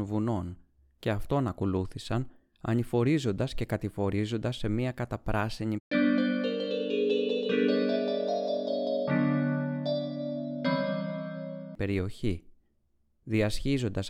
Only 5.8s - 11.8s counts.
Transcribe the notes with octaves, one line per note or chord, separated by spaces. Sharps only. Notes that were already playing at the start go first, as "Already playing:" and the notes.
G3 B3 D4 C5 D5
C5 D5
A#4 C5
C5
A4 B4
G#4 A#4
A4 B4
A4 B4
B4
G3 B3 D4 G#4 A#4
C#5 D#5
D5 E5
D5 E5
D#5 F5
D5 E5
C#5 D#5
C#5 D#5
D3 F#3 B3 D4
D5 E5
E3 G3 C4 C#5 D#5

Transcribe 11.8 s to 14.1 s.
περιοχή διασχίζοντας